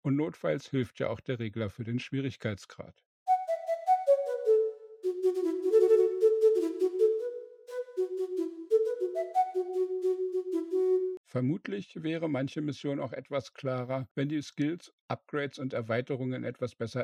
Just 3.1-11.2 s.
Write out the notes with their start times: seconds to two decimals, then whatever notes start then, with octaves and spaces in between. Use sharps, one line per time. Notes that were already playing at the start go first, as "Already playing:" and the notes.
3.27 F#5
3.48 E5
3.67 E5
3.87 F#5
4.06 C#5
4.26 B4
4.45 A4
5.03 F#4
5.23 F#4
5.34 F#4
5.43 E4
5.63 F#4
5.71 A4
5.80 F#4
5.88 A4
5.97 F#4
6.21 A4
6.41 A4
6.55 F#4
6.60 E4
6.80 F#4
6.99 A4
7.19 B4
7.68 B4
7.97 F#4
8.17 F#4
8.37 E4
8.70 A4
8.85 B4
9.00 F#4
9.15 E5
9.34 F#5
9.54 F#4
9.73 F#4
10.02 F#4
10.32 F#4
10.52 E4
10.71 F#4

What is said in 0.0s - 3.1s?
Und notfalls hilft ja auch der Regler für den Schwierigkeitsgrad.